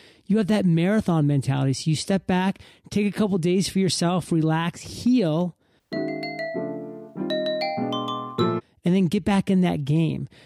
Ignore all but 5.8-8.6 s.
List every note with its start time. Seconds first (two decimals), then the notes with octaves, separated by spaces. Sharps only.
5.92 D#3 G#3 C#4 F#4 E5
6.08 F5
6.23 F5
6.39 E5
6.54 C#3 F3 A3 D4
7.15 D#3 G3 C4 F4
7.30 D#5
7.46 D#5
7.61 F5 G5
7.77 B2 G#3 B3 D4
7.93 C6 D6
8.08 C6 D6
8.38 A#2 F3 A3 D6 E6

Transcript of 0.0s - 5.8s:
you have that marathon mentality. So you step back, take a couple days for yourself, relax, heal,